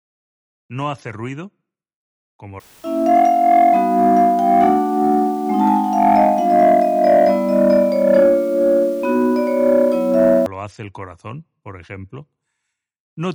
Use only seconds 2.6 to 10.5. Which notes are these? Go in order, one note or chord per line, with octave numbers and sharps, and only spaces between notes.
A#3 C#4 E4 E5
F5
F#5
F5
G3 B3 D#4 F#4
F5
G5
A3 D4 F#4 F#5
G#3 C4 D#4
A5
G#5
G5
F#5
F5
D#5
G3 B3 D4 F4 F5
D#5
E5
D#5
D5
G3 B3 E4 D5
D#5
D5
C#5
A#3 D4 F4 C#5
B3 D#4 F#4
D5
C#5
F#3 B3 E4 C#5
E5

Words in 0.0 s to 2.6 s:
No hace ruido, como